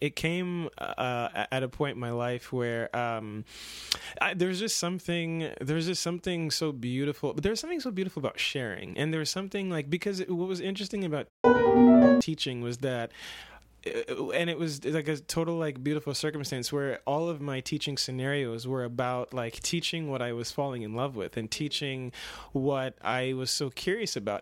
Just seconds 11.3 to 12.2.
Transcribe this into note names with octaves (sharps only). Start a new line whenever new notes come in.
A#3 B4
A#4
G4
B2 A#4
E5
D5
A#3 C#5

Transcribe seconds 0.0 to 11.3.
It came uh, at a point in my life where um, I, there was just something, there was just something so beautiful, but there was something so beautiful about sharing, and there was something like because it, what was interesting about